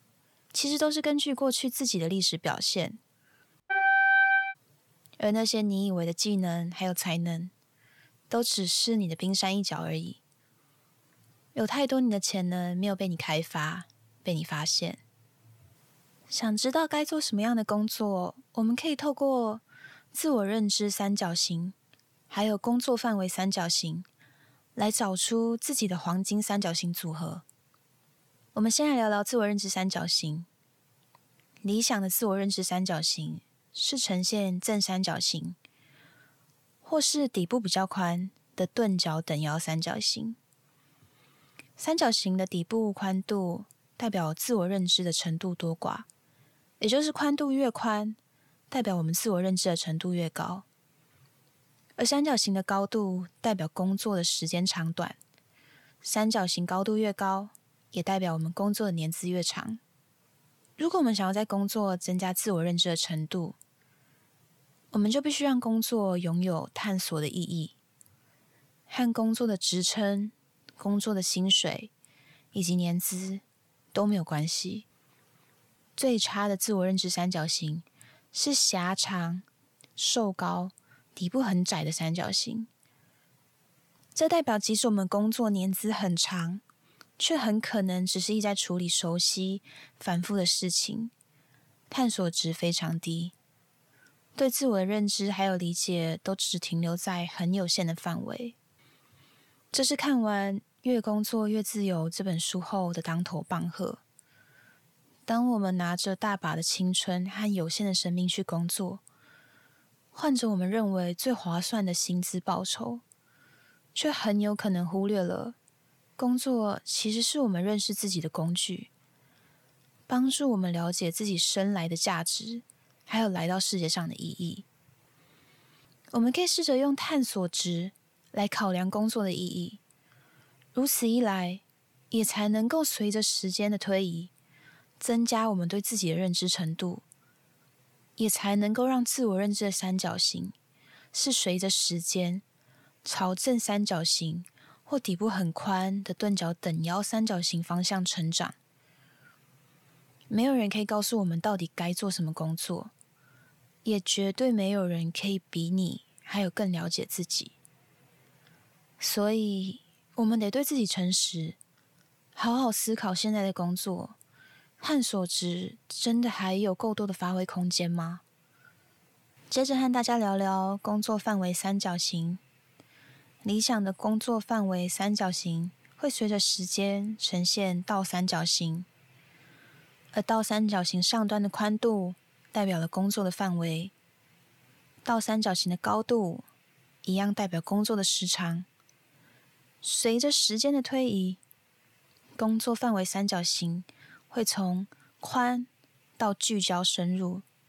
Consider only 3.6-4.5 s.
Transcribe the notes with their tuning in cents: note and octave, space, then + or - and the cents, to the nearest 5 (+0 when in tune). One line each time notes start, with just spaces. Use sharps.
G5 -15